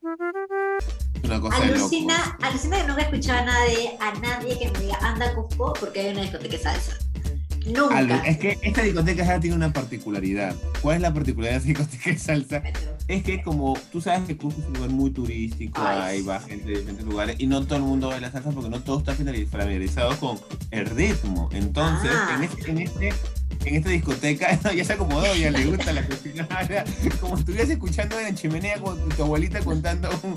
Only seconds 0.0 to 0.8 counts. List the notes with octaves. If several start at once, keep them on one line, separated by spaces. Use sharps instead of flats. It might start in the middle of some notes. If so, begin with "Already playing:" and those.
E4
F4
G4
G4